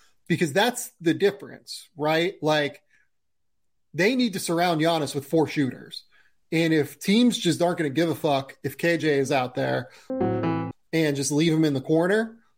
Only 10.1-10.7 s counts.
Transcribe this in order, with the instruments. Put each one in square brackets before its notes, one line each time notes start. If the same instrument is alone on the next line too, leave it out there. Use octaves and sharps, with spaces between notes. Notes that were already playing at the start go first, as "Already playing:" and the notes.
Already playing: [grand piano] C4
[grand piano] A2 [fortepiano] F#3
[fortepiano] E3 [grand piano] C4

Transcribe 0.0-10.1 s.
Because that's the difference, right? Like they need to surround Giannis with four shooters. And if teams just aren't going to give a fuck if KJ is out there